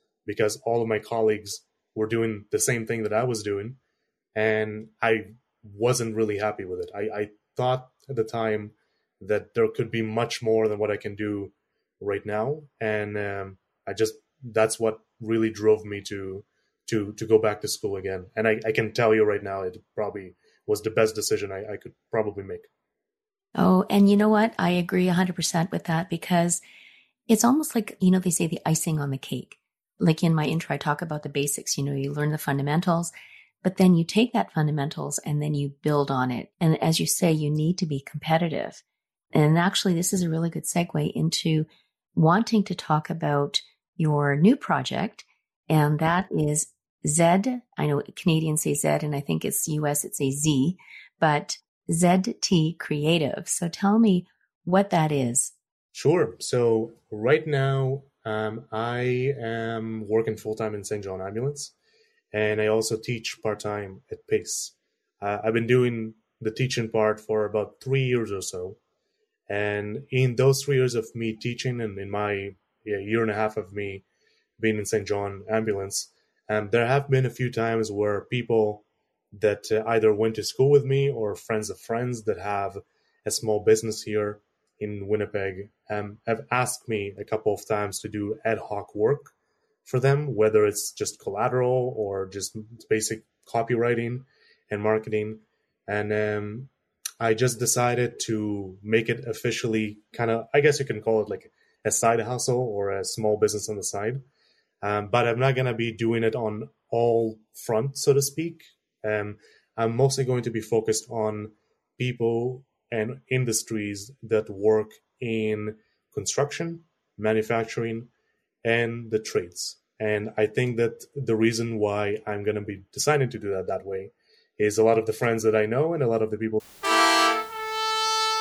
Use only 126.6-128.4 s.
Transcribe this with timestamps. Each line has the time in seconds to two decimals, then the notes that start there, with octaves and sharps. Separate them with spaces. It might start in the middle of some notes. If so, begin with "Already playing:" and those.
126.83 A#3 E4 G4 A4
127.50 A4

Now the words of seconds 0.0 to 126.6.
because all of my colleagues were doing the same thing that I was doing. And I wasn't really happy with it. I, I thought at the time that there could be much more than what I can do right now, and um, I just that's what really drove me to to to go back to school again. And I, I can tell you right now, it probably was the best decision I, I could probably make. Oh, and you know what? I agree 100% with that because it's almost like, you know, they say the icing on the cake. Like in my intro, I talk about the basics. You know, you learn the fundamentals, but then you take that fundamentals and then you build on it. And as you say, you need to be competitive. And actually, this is a really good segue into wanting to talk about your new project. And that is Z. I know Canadians say Z and I think it's US, it's a Z, but ZT Creative. So tell me what that is. Sure. So right now, um, I am working full time in St. John Ambulance, and I also teach part time at Pace. Uh, I've been doing the teaching part for about three years or so, and in those three years of me teaching and in my yeah, year and a half of me being in St. John ambulance, um, there have been a few times where people that uh, either went to school with me or friends of friends that have a small business here in Winnipeg um, have asked me a couple of times to do ad hoc work for them, whether it's just collateral or just basic copywriting and marketing. And um, I just decided to make it officially kind of, I guess you can call it like a side hustle or a small business on the side. Um, but I'm not going to be doing it on all fronts, so to speak. Um, I'm mostly going to be focused on people and industries that work in construction, manufacturing, and the trades. And I think that the reason why I'm going to be deciding to do that that way is a lot of the friends that I know and a lot of the people